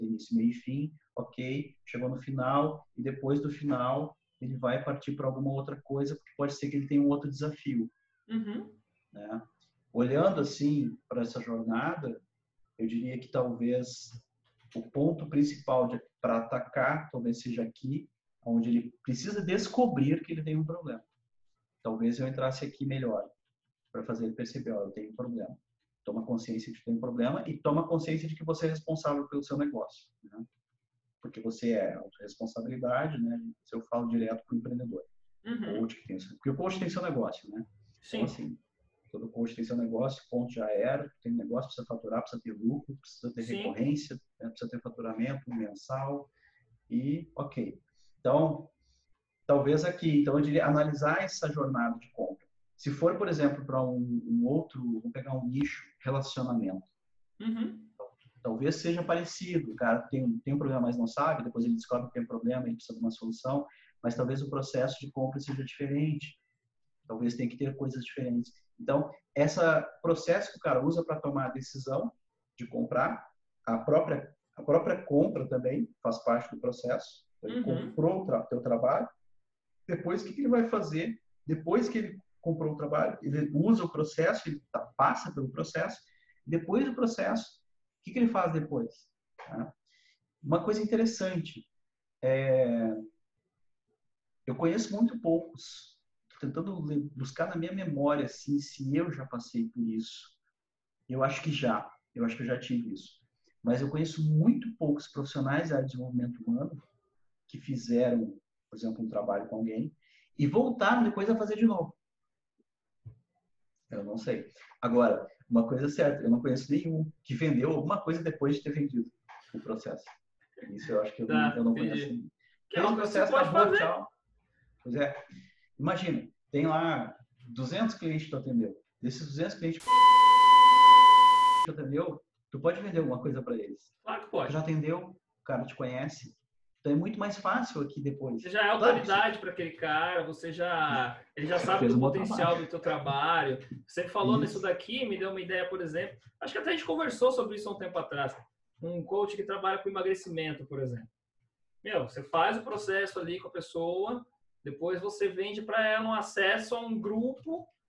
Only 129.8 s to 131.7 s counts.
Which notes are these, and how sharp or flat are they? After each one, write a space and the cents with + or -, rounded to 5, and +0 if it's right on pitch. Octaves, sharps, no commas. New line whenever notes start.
B5 +25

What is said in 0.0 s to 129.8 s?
início, meio e fim. OK, chegou no final e depois do final, ele vai partir para alguma outra coisa, porque pode ser que ele tenha um outro desafio. Uhum. Né? Olhando assim para essa jornada, eu diria que talvez o ponto principal para atacar talvez seja aqui, onde ele precisa descobrir que ele tem um problema. Talvez eu entrasse aqui melhor, para fazer ele perceber, ó, eu tenho um problema. Toma consciência de que tem um problema e toma consciência de que você é responsável pelo seu negócio. Né? Porque você é responsabilidade, né? Se eu falo direto para o empreendedor. Uhum. Coach que tem, porque o coach tem seu negócio, né? Sim. Então, assim, todo coach tem seu negócio, ponto já era, tem negócio, precisa faturar, precisa ter lucro, precisa ter Sim. recorrência, né, precisa ter faturamento mensal e ok. Então, talvez aqui, então eu diria analisar essa jornada de compra. Se for, por exemplo, para um, um, outro, vamos pegar um nicho, relacionamento. Uhum. Talvez seja parecido, o cara tem, tem um problema, mas não sabe, depois ele descobre que tem um problema e precisa de uma solução, mas talvez o processo de compra seja diferente, talvez tenha que ter coisas diferentes. Então, esse processo que o cara usa para tomar a decisão de comprar, a própria, a própria compra também faz parte do processo. Ele Uhum. comprou o tra teu trabalho, depois o que, que ele vai fazer? Depois que ele comprou o trabalho, ele usa o processo, ele tá, passa pelo processo, depois do processo, o que, que ele faz depois? Tá? Uma coisa interessante, é, eu conheço muito poucos tentando buscar na minha memória assim se eu já passei por isso. Eu acho que já, eu acho que eu já tive isso. Mas eu conheço muito poucos profissionais da área de desenvolvimento humano que fizeram por exemplo, um trabalho com alguém, e voltaram depois a fazer de novo. Eu não sei. Agora, uma coisa é certa, eu não conheço nenhum que vendeu alguma coisa depois de ter vendido o processo. Isso eu acho que eu, tá, não, eu não conheço. Que é um processo, acabou, tchau. Pois é. Imagina, tem lá 200 clientes que tu atendeu. Desses 200 clientes